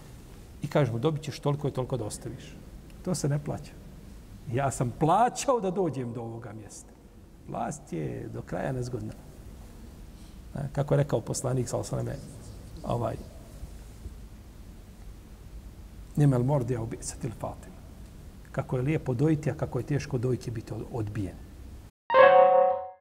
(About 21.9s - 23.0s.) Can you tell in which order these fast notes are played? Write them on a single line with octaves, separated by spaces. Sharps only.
A#5 C5 C#5 F#5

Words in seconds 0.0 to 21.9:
I kažemo, dobit ćeš toliko i toliko da ostaviš. To se ne plaća. Ja sam plaćao da dođem do ovoga mjesta. Vlast je do kraja nezgodna. Kako je rekao poslanik, sa osaname, ovaj, Nimel mordija u bisatil fatima. Kako je lijepo dojiti, a kako je teško dojiti, biti odbijen.